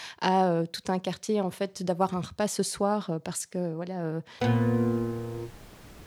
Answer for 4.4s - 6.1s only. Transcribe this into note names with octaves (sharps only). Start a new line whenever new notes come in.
A#2 B3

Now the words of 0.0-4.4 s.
à tout un quartier en fait d'avoir un repas ce soir parce que voilà,